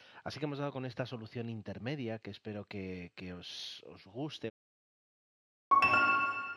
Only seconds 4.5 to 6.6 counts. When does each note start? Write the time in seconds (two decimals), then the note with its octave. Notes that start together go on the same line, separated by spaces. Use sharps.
5.71 C#6
5.82 E7
5.93 F6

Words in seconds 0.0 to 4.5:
Así que hemos dado con esta solución intermedia que espero que, que os, os, guste